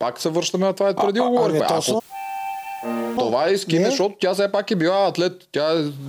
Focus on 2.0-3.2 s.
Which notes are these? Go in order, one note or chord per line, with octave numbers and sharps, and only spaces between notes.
G5 A5
A#2 A#3 D#5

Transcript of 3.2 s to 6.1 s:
това е скине, Не. защото тя все пак е била атлет, тя е